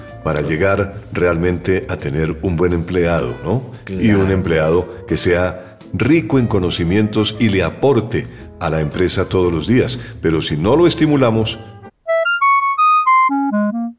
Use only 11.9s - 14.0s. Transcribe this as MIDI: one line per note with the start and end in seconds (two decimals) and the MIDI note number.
12.08 12.23 76
12.25 12.36 89
12.42 12.59 85
12.61 12.73 85
12.78 13.00 87
13.07 13.26 84
13.30 13.47 61
13.52 13.69 56
13.72 13.87 58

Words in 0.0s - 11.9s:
para llegar realmente a tener un buen empleado, ¿no? Y un empleado que sea rico en conocimientos y le aporte a la empresa todos los días. Pero si no lo estimulamos,